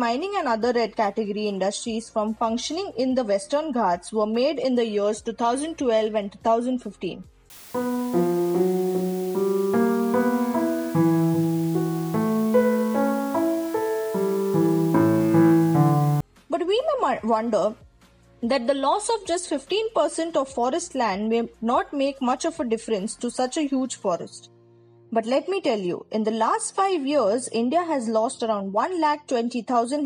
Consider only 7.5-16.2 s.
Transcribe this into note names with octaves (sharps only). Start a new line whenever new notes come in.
B3
F3
F#3
F#3
G3
A#3
B3
E4
E3
E3
F#4
A3
B4
C#4
E4
A4
G3
E3
A2
E3
D3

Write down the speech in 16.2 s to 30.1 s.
But we may wonder that the loss of just 15% of forest land may not make much of a difference to such a huge forest. But let me tell you, in the last five years, India has lost around 1,20,000